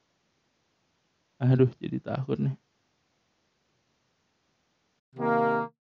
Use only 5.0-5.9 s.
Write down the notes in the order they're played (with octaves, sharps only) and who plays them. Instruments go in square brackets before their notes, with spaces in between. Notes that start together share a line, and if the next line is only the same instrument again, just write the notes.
[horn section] C3 D#3 A#3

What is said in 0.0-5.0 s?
Aduh, jadi takut nih.